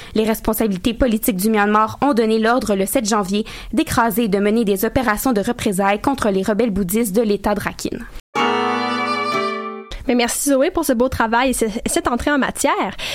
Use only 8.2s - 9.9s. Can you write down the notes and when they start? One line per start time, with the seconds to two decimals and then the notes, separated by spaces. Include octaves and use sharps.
8.35 A2 B3 G#4 A#4 D5 C#6 E6
9.32 A3 G4 D6